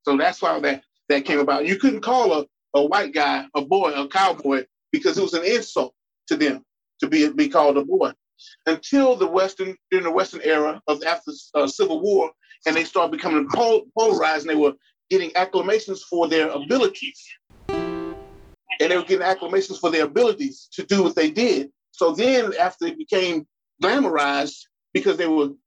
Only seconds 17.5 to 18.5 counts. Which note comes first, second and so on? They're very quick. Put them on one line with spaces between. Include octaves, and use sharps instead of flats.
G4 E4 F3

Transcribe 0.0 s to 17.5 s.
So that's why that that came about. You couldn't call a, a white guy a boy, a cowboy, because it was an insult to them to be be called a boy until the Western during the Western era of after uh, Civil War, and they started becoming pol- polarized, and they were getting acclamations for their abilities,